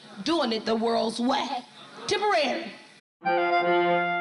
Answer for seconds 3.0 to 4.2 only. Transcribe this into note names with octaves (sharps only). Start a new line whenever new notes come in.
F3 G5
F5
F5
F3 F5